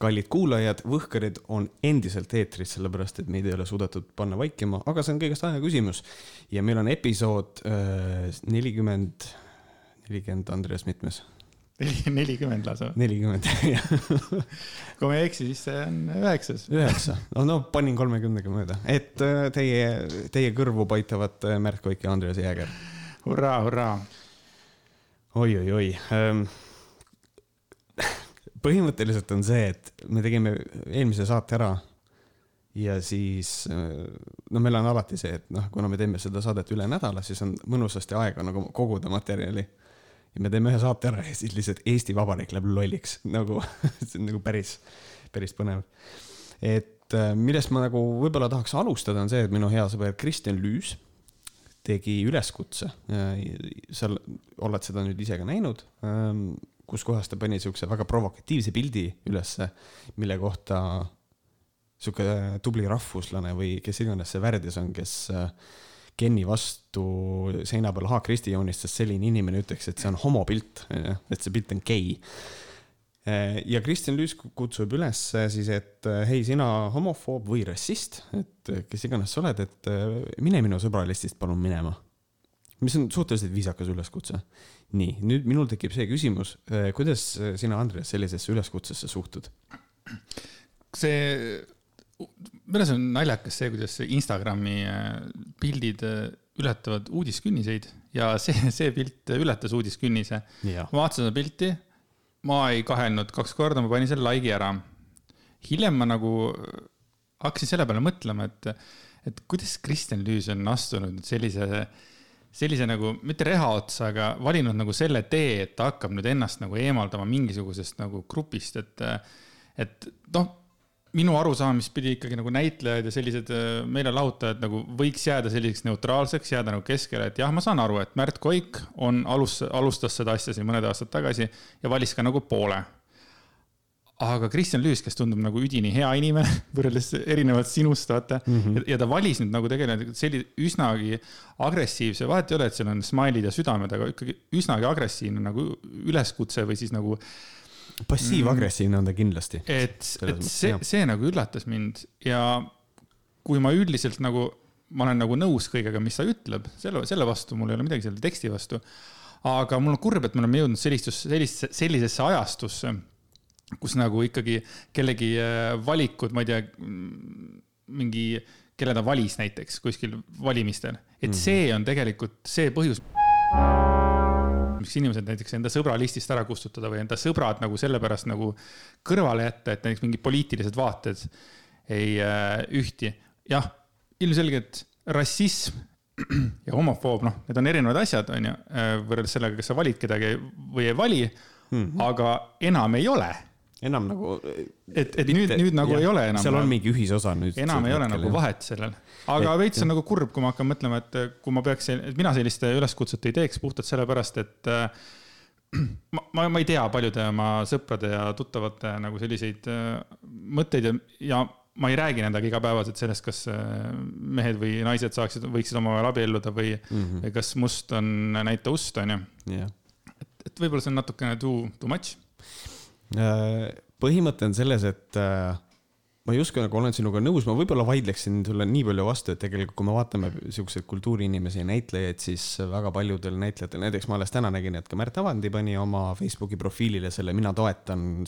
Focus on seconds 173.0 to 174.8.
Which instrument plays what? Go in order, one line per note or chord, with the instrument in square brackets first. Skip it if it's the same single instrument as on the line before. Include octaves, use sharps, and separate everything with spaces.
[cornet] G#5
[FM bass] C#2 [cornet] G3